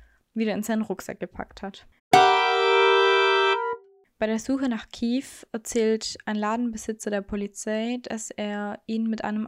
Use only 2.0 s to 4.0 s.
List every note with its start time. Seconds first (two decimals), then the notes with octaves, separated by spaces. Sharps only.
2.13 G4 A#4 E5 F#5 G5 B5 D6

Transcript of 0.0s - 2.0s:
wieder in seinen Rucksack gepackt hat.